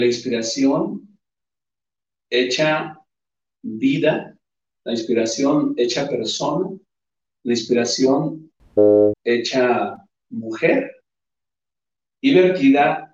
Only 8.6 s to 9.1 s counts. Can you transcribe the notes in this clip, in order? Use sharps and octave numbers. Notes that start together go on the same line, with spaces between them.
G#2